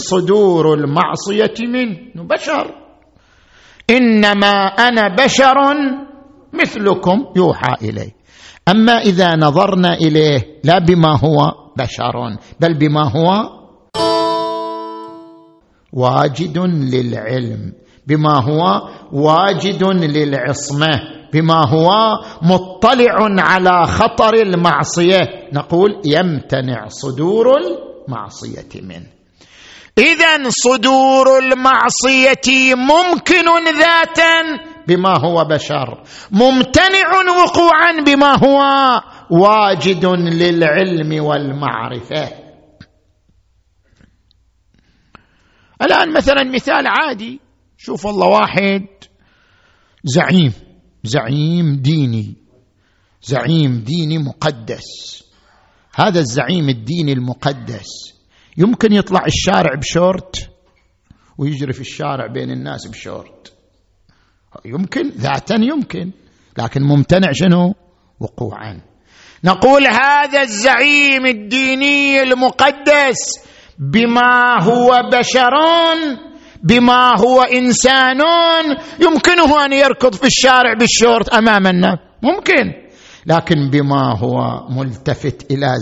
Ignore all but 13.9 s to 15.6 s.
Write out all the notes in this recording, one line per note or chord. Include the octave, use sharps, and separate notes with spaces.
A3 E4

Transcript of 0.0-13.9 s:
صدور المعصية منه. بشر. إنما أنا بشر مثلكم يوحى الي أما إذا نظرنا إليه لا بما هو بشر بل بما هو